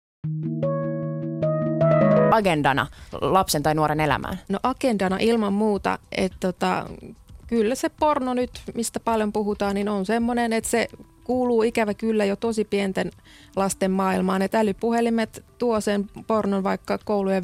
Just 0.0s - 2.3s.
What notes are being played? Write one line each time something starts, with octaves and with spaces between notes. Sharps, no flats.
D#3
A#3 E4
D#3 C#5
A#3 E4
D#3
A#3 E4
D#3 D#5
A#3 E4
D#3 E5
D#5
G#3 D#4 C#5
D#5
B4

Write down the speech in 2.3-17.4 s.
agendana lapsen tai nuoren elämään? No agendana ilman muuta, että tota, kyllä se porno nyt, mistä paljon puhutaan, niin on semmoinen, että se kuuluu ikävä kyllä jo tosi pienten lasten maailmaan. Että älypuhelimet tuo sen pornon vaikka koulujen